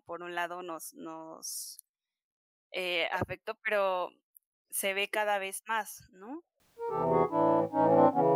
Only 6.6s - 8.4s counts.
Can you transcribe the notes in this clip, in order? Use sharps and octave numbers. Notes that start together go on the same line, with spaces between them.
A#4
E2 C3 E3 G4 A4
F#4 G#4
A2 E3 D4 E4
A2 E3 C#4 D#4
C#4
C4 D4
C#3 E3 B3 C#4